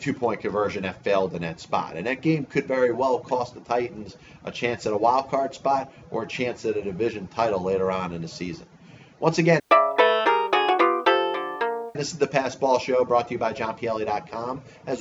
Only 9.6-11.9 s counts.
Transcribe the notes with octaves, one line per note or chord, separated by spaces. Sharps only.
C#3 D5 E5
A3 A4 B4
G3 G#4 A#4
D3 F#4 G#4
F#4
B3 F4 G4
F3 G4 A4
D3
A#3